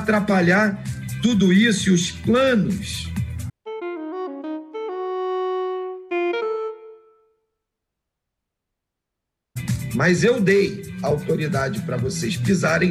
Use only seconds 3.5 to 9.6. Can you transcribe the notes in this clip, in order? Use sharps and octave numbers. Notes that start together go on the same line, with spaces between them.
A4
F4
D#4
F#4
C#4
D#4
A4
F#4
F4
A#4
A4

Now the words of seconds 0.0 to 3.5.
atrapalhar tudo isso e os planos.